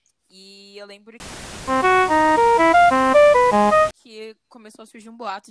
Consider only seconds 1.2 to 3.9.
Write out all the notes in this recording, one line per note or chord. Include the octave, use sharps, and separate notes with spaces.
C4
F#4
D#4
A#4
E4
F5
C4
D5
B4
G#3
D#5